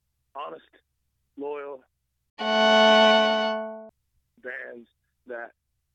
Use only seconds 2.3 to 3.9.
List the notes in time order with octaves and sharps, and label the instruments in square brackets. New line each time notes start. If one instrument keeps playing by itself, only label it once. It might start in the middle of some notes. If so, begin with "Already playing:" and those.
[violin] A3 F#5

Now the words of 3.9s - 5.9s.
bands that